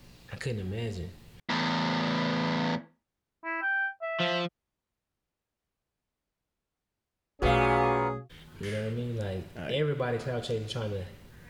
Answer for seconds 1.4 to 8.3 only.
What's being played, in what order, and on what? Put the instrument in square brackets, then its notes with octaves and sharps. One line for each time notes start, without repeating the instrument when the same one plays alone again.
[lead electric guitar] E2 A2
[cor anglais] E4
G5
E5
[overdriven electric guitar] F3
[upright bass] B1 A3 [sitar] A#2 B3 [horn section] C#4 G#4 [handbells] F#4 F5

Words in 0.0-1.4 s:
I couldn't imagine.